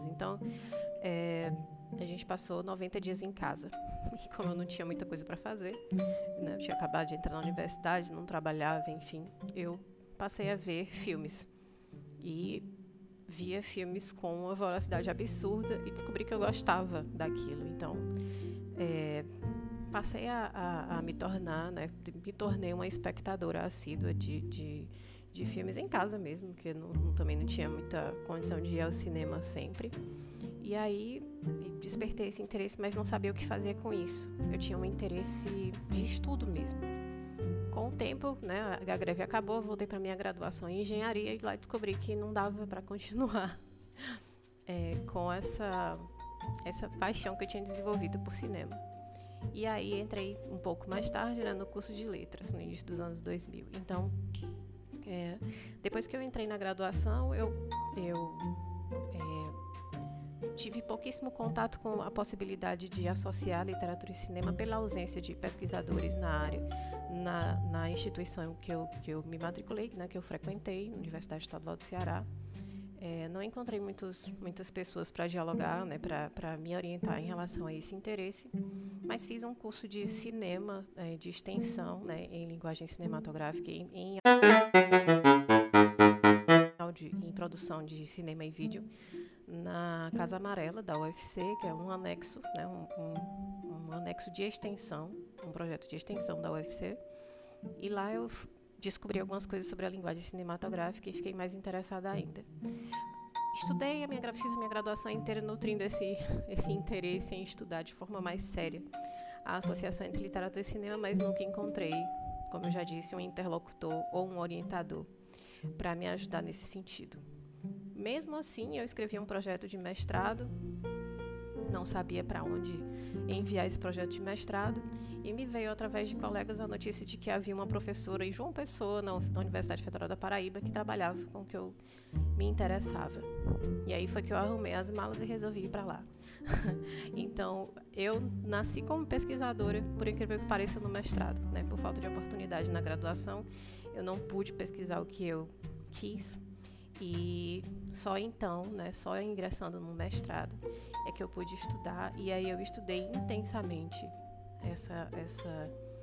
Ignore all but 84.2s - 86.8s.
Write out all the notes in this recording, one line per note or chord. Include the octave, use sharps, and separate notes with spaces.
B3
G#3
A3
F#3
F#3
E3
C#3
A2
G#2
G#2
G#2
E3